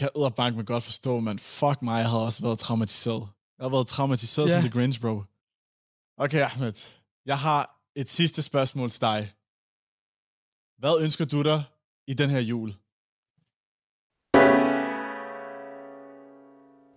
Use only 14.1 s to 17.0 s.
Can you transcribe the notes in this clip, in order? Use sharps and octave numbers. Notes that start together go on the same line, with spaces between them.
C#3 A3 B3 C#4 G4 B4